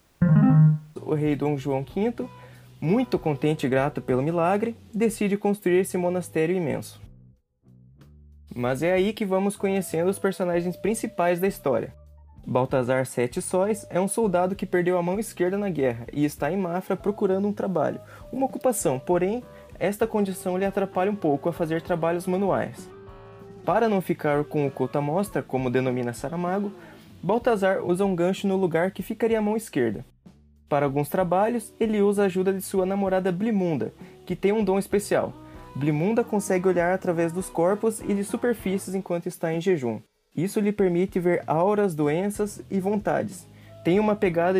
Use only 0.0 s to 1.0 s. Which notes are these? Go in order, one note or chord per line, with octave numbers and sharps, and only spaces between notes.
F3
D#3
G#3
C4
D#3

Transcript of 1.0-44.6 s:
o rei Dom João V, muito contente e grato pelo milagre, decide construir esse monastério imenso. Mas é aí que vamos conhecendo os personagens principais da história. Baltazar Sete Sóis é um soldado que perdeu a mão esquerda na guerra e está em Mafra procurando um trabalho, uma ocupação, porém, esta condição lhe atrapalha um pouco a fazer trabalhos manuais. Para não ficar com o coto à mostra, como denomina Saramago, Baltazar usa um gancho no lugar que ficaria a mão esquerda. Para alguns trabalhos, ele usa a ajuda de sua namorada Blimunda, que tem um dom especial– Blimunda consegue olhar através dos corpos e de superfícies enquanto está em jejum. Isso lhe permite ver auras, doenças e vontades. Tem uma pegada